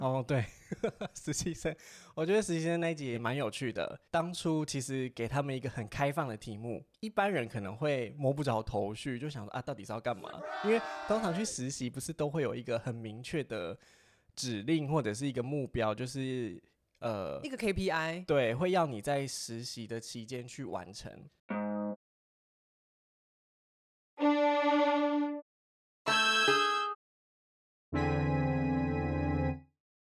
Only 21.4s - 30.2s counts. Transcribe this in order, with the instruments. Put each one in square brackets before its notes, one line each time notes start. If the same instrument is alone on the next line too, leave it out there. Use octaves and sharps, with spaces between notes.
[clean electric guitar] G#2
[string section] D4
[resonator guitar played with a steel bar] A3 [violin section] E6 G6 G#6
[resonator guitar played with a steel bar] G#4
[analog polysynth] E2 D3 C4 G#5 B6 D#7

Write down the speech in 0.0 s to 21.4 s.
哦，对，实习生，我觉得实习生那一集也蛮有趣的。当初其实给他们一个很开放的题目，一般人可能会摸不着头绪，就想说啊，到底是要干嘛？因为通常去实习不是都会有一个很明确的指令或者是一个目标，就是。呃，一个 KPI，对，会要你在实习的期间去完成。